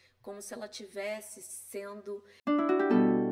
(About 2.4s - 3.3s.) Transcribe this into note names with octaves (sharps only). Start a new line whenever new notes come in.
D4
E4
F#4
G4
B2 G3 B3 A4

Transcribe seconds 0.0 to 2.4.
como se ela tivesse sendo